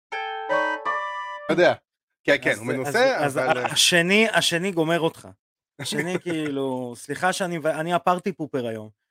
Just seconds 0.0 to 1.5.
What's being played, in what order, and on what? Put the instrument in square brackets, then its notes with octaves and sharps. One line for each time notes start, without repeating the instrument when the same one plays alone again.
[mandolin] A4 G5 G#5
[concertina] D#4 B5 [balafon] C#5 D5 C#6
[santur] D5 D6 [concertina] B5 [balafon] C#6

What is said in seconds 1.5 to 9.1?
יודע, כן כן, הוא מנוסה, אבל... אז השני, השני גומר אותך. השני כאילו, סליחה שאני, אני ה party pooper היום.